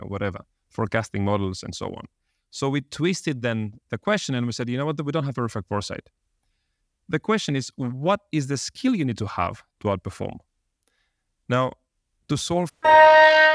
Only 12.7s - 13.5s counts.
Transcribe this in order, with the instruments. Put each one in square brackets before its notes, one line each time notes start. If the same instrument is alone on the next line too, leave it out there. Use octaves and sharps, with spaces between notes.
[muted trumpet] D#4 [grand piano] D#5 [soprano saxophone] A#5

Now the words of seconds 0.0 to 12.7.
know whatever forecasting models and so on. So we twisted then the question and we said, you know what, we don't have a perfect foresight. The question is, what is the skill you need to have to outperform? Now, to solve